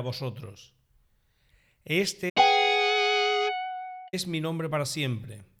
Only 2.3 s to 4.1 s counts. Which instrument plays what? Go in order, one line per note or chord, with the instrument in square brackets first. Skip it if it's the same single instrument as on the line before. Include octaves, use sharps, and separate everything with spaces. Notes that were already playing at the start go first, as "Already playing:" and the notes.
[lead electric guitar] G#4 [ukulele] B4 G5 [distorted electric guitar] F#5